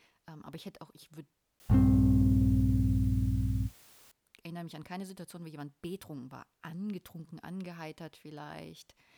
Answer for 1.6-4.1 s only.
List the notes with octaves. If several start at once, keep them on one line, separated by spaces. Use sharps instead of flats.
A#1 G2 C#3 C4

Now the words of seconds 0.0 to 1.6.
Ähm, aber ich hätte auch, ich würde